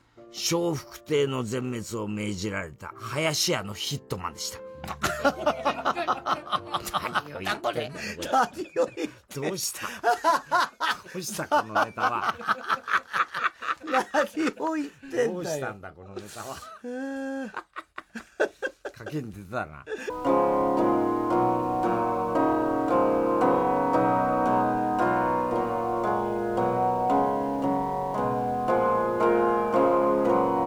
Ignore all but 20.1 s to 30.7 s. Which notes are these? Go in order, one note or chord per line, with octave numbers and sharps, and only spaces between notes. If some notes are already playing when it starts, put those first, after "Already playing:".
Already playing: B3 D#4
C#3 F3 G#3
A#2 G#3 D#4
B2 F#3 F4
A#2 F#3
C#3 F#3 D#4
A#2 F3 G#3
C#3 F#3 B3
B2 F#3 D#4
B2 G#3
B2 F#3 F4
A#2 F#3
A#2 G#3
B2 F#3
C#3 G#3
C#3 F#3
B2 G#3
A#2 F3 G#3
A#2 G#3 A#4
C#3 F3 G#3
A#2 F#3 B4